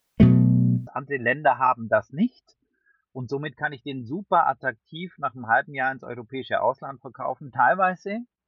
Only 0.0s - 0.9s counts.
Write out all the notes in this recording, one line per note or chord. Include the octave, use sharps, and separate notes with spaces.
B2 F#3 A3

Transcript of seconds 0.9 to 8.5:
Andere Länder haben das nicht. Und somit kann ich den super attraktiv nach einem halben Jahr ins europäische Ausland verkaufen. Teilweise